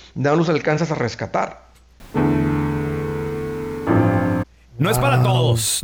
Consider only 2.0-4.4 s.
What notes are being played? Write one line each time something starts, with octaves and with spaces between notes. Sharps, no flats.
E2 D3 A3
A1 G2 F3 C4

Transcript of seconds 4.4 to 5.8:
No es para todos.